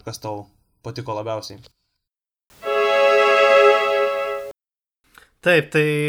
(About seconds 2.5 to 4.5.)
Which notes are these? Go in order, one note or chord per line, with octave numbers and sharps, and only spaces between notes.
G#4 C#5 E5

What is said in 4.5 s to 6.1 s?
Taip, tai